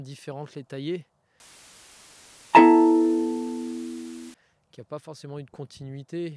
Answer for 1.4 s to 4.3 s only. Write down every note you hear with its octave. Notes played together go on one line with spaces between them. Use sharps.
B3 E4 A4 E5 A5 A#5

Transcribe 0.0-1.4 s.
différentes les tailler